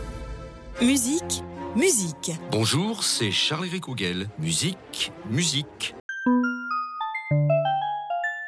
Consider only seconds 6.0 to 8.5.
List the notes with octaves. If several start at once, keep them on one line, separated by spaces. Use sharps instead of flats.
G6
B3
F6
D#6
A5
C7
D3
E5
G5
G#5
F5
A6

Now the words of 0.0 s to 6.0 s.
Musique Musique. Bonjour, c'est Charles-Éric Musique, musique.